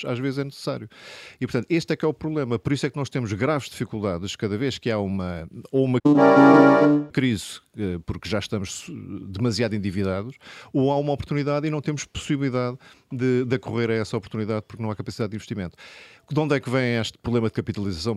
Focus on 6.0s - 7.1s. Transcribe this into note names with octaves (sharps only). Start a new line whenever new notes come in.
D3
C#3 G3 C#4 E4 A#4 D5
C#3
D3
C#3
D3